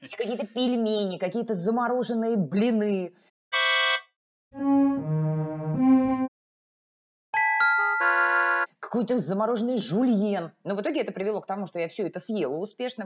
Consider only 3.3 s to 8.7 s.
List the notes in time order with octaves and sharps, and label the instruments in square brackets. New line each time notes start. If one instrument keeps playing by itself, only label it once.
[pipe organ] C5 E5 F#5 B5 C#6 D6
[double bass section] C#4
D#3
C4
[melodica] G#5 [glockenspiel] A5 B6
[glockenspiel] F6
[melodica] G#4
F4 B4 C#5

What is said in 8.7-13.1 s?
какой-то замороженный жульен. Но в итоге это привело к тому, что я все это съела успешно.